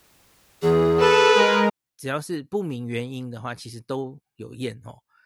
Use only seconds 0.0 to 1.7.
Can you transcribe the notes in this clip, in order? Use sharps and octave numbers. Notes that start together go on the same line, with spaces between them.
E2 G#4
A4 B4 E7
G#3 A#4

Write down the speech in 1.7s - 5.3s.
只要是不明原因的话，其实都有验哦。